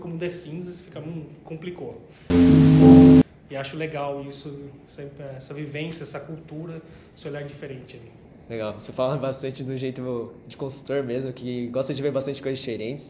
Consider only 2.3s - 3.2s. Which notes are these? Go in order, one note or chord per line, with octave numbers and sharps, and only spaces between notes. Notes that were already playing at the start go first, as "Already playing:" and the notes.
Already playing: F2
D#3
F2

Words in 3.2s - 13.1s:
E acho legal isso, essa, vivência, essa cultura, esse olhar diferente ali. Legal. Você fala bastante do jeito de consultor mesmo, que gosta de ver bastante coisas diferentes.